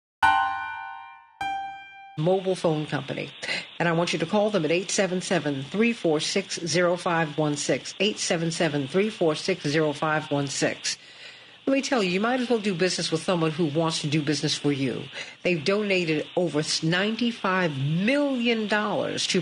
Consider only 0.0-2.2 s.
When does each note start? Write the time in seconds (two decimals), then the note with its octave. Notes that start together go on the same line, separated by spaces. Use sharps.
0.23 G5 A5 A#5 C6 F#6
1.41 G5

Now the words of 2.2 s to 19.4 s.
mobile phone company. And I want you to call them at 877 346 0516. 877 346 0516. Let me tell you, you might as well do business with someone who wants to do business for you. They've donated over $95 million to